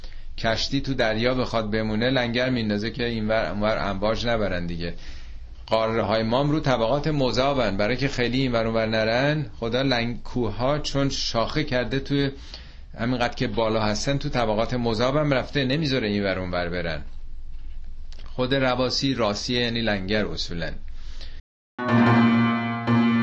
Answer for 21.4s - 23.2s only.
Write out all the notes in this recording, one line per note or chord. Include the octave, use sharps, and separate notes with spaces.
B2
A#2
G#2
A#2
A#2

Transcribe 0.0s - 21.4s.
کشتی تو دریا بخواد بمونه لنگر میندازه که اینور اونور انباج نبرن دیگه. قاره های مام رو طبقات مذابن برای که خیلی این ور نرن خدا لنگ کوه چون شاخه کرده توی همینقدر که بالا هستن تو طبقات مذابم رفته نمی‌ذاره این ور بر برن. خود رواسی راسیه یعنی لنگر اصولا.